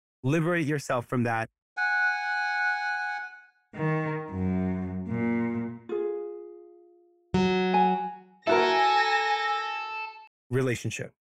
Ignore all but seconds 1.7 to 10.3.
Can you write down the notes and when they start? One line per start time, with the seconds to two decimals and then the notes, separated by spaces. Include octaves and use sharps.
1.77 F#5 G#5
3.74 D#3
4.30 F#2
5.08 A#2
5.89 F4 G#4
7.34 F#3
7.74 G#5
8.47 E4 F#4 A4 A#4 G#5 A#6